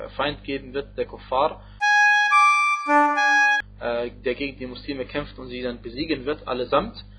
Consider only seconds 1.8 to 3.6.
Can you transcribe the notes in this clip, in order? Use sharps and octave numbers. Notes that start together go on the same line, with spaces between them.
G#5
D6
D4
G#5